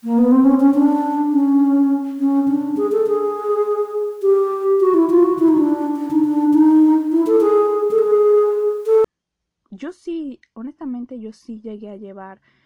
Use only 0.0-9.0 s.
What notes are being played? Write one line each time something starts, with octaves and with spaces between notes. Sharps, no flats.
A#3
B3
C4
C#4
C#4
D4
C#4
C#4
D4
G#4
A4
G#4
G4
F#4
E4
F4
F#4
E4
D#4
D4
D4
D#4
D4
D#4
E4
A4
G#4
A4
G#4
A4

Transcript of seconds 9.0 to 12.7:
Yo sí, honestamente, yo sí llegué a llevar